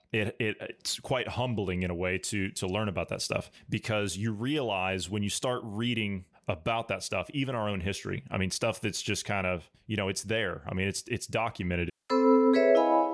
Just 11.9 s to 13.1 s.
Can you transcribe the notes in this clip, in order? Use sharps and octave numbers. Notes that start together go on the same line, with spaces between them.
C4 A4 C5 B5 E6
G#4 B4 C#5 E5
E4 D#5 F5 G#5 B5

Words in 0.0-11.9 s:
It, it, it's quite humbling in a way to to learn about that stuff because you realize when you start reading about that stuff, even our own history. I mean, stuff that's just kind of you know it's there. I mean, it's it's documented.